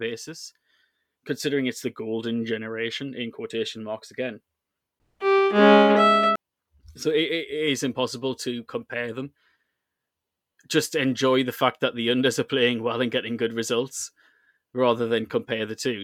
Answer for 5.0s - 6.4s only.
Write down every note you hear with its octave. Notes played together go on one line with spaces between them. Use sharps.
G4
G#3 C#4
E5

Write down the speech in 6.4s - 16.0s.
So it, it is impossible to compare them. Just enjoy the fact that the unders are playing well and getting good results rather than compare the two.